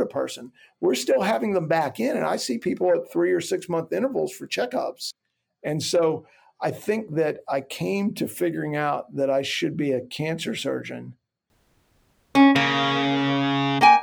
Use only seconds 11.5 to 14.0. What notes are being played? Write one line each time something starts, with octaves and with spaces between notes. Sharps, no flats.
C#4
C#3 A#3
A#3 G5 G#5